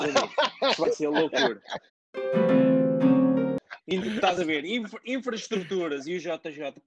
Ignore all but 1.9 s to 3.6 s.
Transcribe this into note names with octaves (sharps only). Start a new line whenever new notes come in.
G4 C5
E3 F3 G3 A3 F#4 B4
D3 E3 A3 C4 F4 A4
D3 F#3 C4 C#4 D#4
A#4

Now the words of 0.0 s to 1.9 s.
Meus amigos, Isto vai ser loucura.